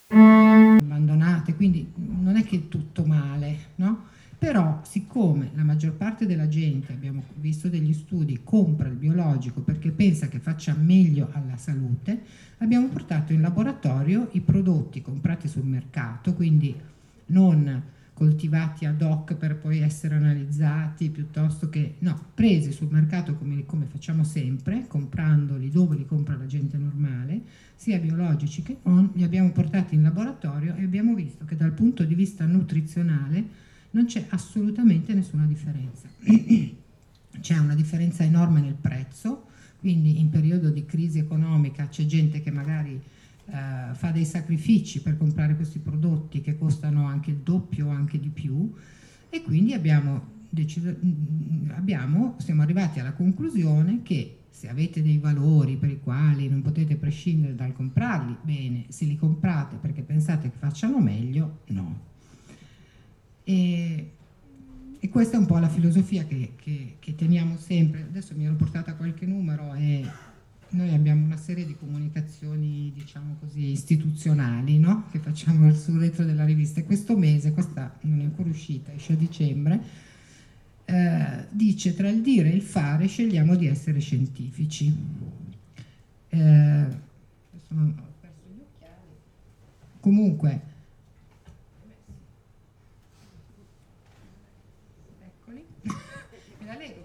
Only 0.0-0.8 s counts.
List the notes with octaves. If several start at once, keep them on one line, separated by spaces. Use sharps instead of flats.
A3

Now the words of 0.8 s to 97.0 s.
abbandonate, quindi non è che è tutto male, no? Però siccome la maggior parte della gente, abbiamo visto degli studi, compra il biologico perché pensa che faccia meglio alla salute, abbiamo portato in laboratorio i prodotti comprati sul mercato, quindi non coltivati ad hoc per poi essere analizzati piuttosto che no, presi sul mercato come, come, facciamo sempre, comprandoli dove li compra la gente normale, sia biologici che non, li abbiamo portati in laboratorio e abbiamo visto che dal punto di vista nutrizionale non c'è assolutamente nessuna differenza. c'è una differenza enorme nel prezzo, quindi in periodo di crisi economica c'è gente che magari eh, fa dei sacrifici per comprare questi prodotti che costano anche il doppio o anche di più e quindi abbiamo, deciso, mm, abbiamo, siamo arrivati alla conclusione che se avete dei valori per i quali non potete prescindere dal comprarli, bene, se li comprate perché pensate che facciano meglio, no. E, e questa è un po' la filosofia che, che, che teniamo sempre. Adesso mi ero portata qualche numero e noi abbiamo una serie di comunicazioni, diciamo così, istituzionali, no? che facciamo sul retro della rivista. E questo mese, questa non è ancora uscita, esce a dicembre, eh, dice tra il dire e il fare scegliamo di essere scientifici. Non, ho perso gli occhiali. Comunque, leggo